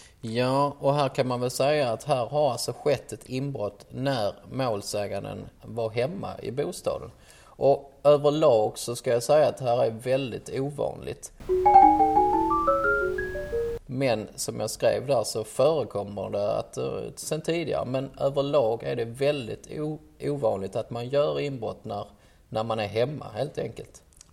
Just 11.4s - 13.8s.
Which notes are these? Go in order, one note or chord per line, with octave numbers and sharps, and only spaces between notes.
F#4
D5 G#5
G5
D#4 G#5
A4 G5
F#4 G#5
E4 A5
E4 D6
C#5 E6
G#4 F6
F#4
F#4 G#6
D5
A#4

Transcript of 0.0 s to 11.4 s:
Ja, och här kan man väl säga att här har alltså skett ett inbrott när målsäganden var hemma i bostaden. Och överlag så ska jag säga att det här är väldigt ovanligt.